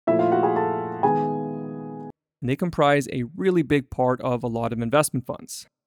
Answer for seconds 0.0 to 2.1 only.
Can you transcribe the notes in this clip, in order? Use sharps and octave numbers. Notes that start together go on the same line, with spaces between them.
A#2 F3 A3 E4 E5
F4 F5
F#4 F#5
G#4 G#5
A4 A5
D#3 G#3 B3 G#4 G#5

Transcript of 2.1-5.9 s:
And they comprise a really big part of a lot of investment funds.